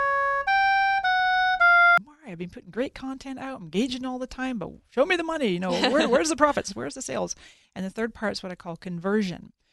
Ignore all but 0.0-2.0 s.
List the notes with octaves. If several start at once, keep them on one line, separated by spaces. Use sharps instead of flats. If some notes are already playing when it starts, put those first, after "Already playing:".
Already playing: C#5
G5
F#5
F5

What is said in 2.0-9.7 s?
Mari, I've been putting great content out, engaging all the time, but show me the money. You know, where, where's the profits? Where's the sales? And the third part is what I call conversion.